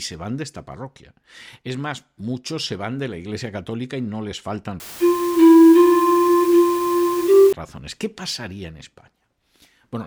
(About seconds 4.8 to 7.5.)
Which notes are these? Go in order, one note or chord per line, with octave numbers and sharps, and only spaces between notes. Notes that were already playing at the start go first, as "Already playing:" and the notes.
F4
E4
F4
F4
G4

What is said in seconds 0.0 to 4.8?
se van de esta parroquia. Es más, muchos se van de la Iglesia Católica y no les faltan